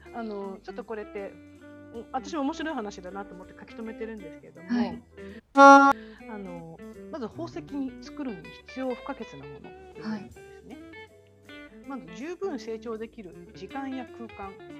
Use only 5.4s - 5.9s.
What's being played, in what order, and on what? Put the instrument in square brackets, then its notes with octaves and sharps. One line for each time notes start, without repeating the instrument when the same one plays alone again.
[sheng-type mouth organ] C#4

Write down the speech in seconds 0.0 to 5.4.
あのちょっとこれってお私も面白い話だなと思って書き留めてるんですけれども、はい。